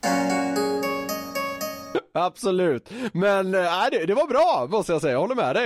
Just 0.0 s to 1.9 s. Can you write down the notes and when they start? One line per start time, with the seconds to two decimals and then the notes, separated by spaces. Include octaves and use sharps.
0.03 A#2 F#3 A#3 C#4 F4
0.30 F#4
0.56 G#4
0.83 C#5
1.09 D#5
1.35 C#5
1.61 D#5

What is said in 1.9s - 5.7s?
Absolut. Men, äh, det, det var bra, måste jag säga, jag håller med dig.